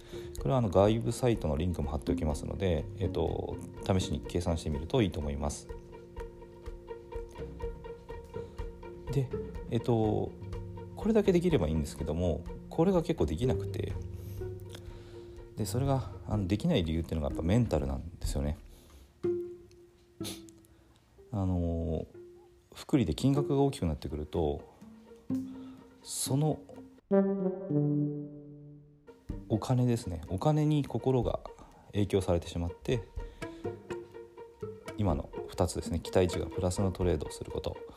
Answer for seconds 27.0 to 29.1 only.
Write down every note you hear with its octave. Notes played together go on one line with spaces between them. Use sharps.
G3
F#3
D3